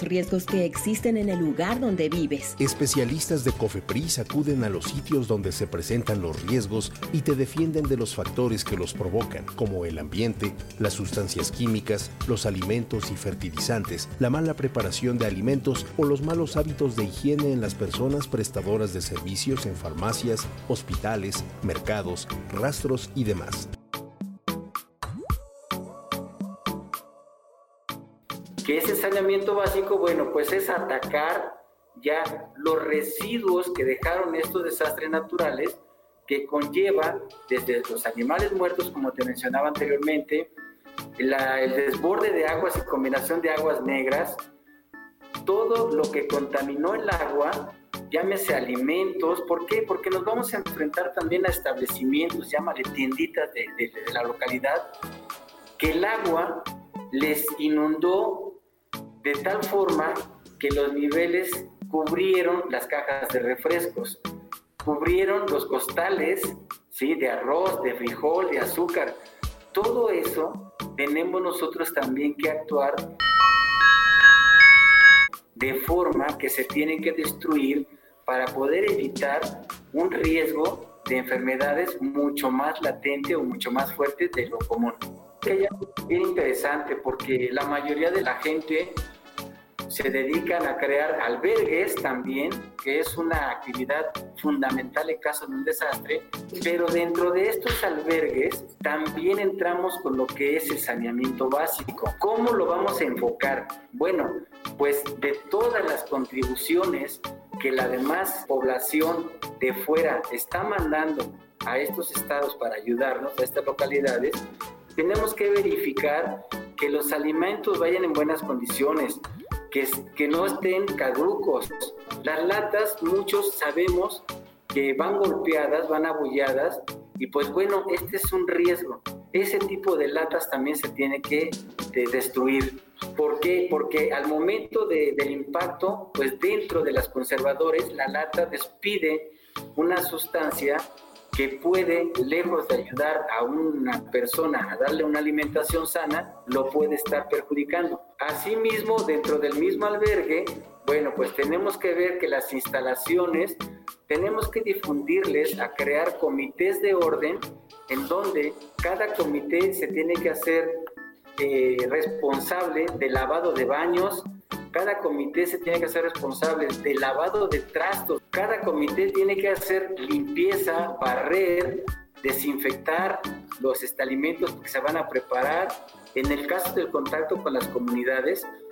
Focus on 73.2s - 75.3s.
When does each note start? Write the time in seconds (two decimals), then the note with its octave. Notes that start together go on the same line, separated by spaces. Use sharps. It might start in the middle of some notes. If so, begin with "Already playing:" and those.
Already playing: E6 A#6
73.40 C#6
73.81 G#6
74.21 G#6
74.60 C#7
75.01 G#6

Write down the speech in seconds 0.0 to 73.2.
riesgos que existen en el lugar donde vives. Especialistas de Cofepris acuden a los sitios donde se presentan los riesgos y te defienden de los factores que los provocan, como el ambiente, las sustancias químicas, los alimentos y fertilizantes, la mala preparación de alimentos o los malos hábitos de higiene en las personas prestadoras de servicios en farmacias, hospitales, mercados, rastros y demás. Que ese saneamiento básico, bueno, pues es atacar ya los residuos que dejaron estos desastres naturales que conlleva desde los animales muertos, como te mencionaba anteriormente, el desborde de aguas y combinación de aguas negras, todo lo que contaminó el agua, llámese alimentos, ¿por qué? Porque nos vamos a enfrentar también a establecimientos, llámale tienditas de, de la localidad, que el agua les inundó de tal forma que los niveles cubrieron las cajas de refrescos, cubrieron los costales, ¿sí? De arroz, de frijol, de azúcar. Todo eso tenemos nosotros también que actuar